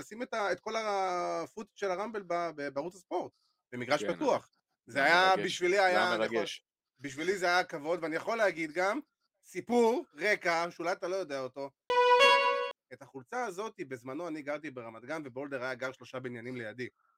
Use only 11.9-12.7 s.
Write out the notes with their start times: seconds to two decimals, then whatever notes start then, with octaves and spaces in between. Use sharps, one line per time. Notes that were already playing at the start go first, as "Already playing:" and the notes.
Already playing: B4
12.20 C#5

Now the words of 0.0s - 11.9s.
את, ה... את כל הפוט של הרמבל ב... בערוץ הספורט, במגרש כן, פתוח. זה זה היה, מרגש. בשבילי זה היה, אני יכול- מרגש. בשבילי זה היה כבוד, ואני יכול להגיד גם, סיפור, רקע, שאולי אתה לא יודע אותו,